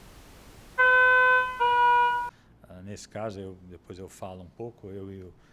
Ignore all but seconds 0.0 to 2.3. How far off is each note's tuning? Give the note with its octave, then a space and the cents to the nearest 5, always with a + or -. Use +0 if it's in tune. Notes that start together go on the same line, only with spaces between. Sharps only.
B4 +45
B4 -35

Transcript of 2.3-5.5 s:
uh, nesse caso, eu, depois eu falo um pouco, eu e o